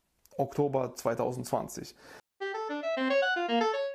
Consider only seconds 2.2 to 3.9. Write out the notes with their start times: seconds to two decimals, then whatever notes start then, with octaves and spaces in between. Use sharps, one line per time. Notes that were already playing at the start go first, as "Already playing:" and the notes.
2.41 G4
2.54 A4
2.69 D4
2.83 E5
2.97 C4
3.10 C#5
3.22 F#5
3.36 F4
3.49 A#3
3.61 A4
3.73 C#5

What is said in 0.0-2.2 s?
Oktober 2020.